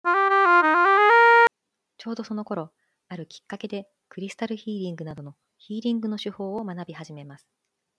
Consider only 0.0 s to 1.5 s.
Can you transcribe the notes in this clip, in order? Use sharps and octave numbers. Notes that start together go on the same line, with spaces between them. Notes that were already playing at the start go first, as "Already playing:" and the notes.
F4
G4
G4
F4
D#4
F4
G4
G#4
A#4